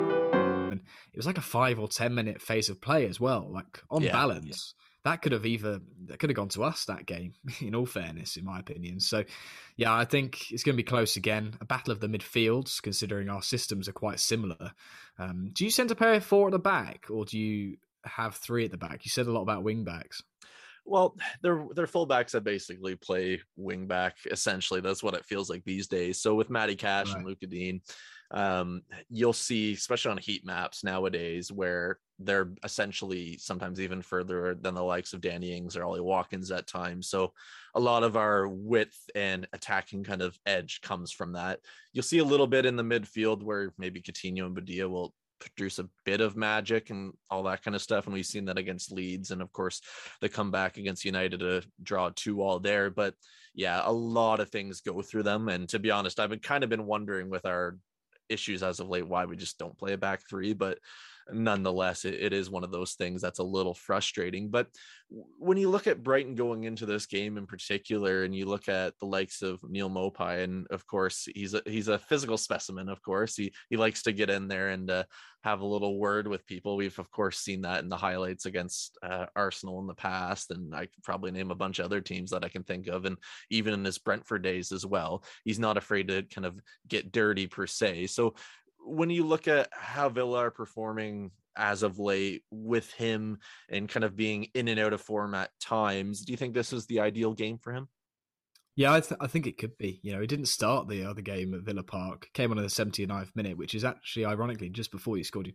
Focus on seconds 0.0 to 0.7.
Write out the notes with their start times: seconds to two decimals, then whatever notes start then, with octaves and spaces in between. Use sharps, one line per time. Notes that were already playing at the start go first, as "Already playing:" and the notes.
Already playing: E3 G3 G4
0.10 B4
0.33 F#2 C5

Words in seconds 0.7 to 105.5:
And it was like a five or 10 minute phase of play as well. Like on yeah, balance, yeah. that could have either, that could have gone to us that game, in all fairness, in my opinion. So yeah, I think it's going to be close again. A battle of the midfields, considering our systems are quite similar. Um, do you send a pair of four at the back or do you have three at the back? You said a lot about wing backs. Well, they're they're fullbacks that basically play wing back. Essentially, that's what it feels like these days. So with Matty Cash right. and Lucas Digne, um, you'll see, especially on heat maps nowadays, where they're essentially sometimes even further than the likes of Danny Ings or Ollie Watkins at times. So a lot of our width and attacking kind of edge comes from that. You'll see a little bit in the midfield where maybe Coutinho and Buendia will produce a bit of magic and all that kind of stuff. And we've seen that against Leeds. And of course, the comeback against United to draw two all there. But yeah, a lot of things go through them. And to be honest, I've been kind of been wondering with our issues as of late why we just don't play a back three. But nonetheless, it, it is one of those things that's a little frustrating. But when you look at Brighton going into this game in particular, and you look at the likes of Neal Maupay, and of course he's a he's a physical specimen. Of course, he he likes to get in there and uh, have a little word with people. We've of course seen that in the highlights against uh, Arsenal in the past, and I could probably name a bunch of other teams that I can think of, and even in his Brentford days as well. He's not afraid to kind of get dirty per se. So when you look at how Villa are performing as of late with him and kind of being in and out of form at times, do you think this is the ideal game for him? Yeah, I, th- I think it could be. You know, he didn't start the other game at Villa Park. Came on in the 79th minute, which is actually ironically just before he scored his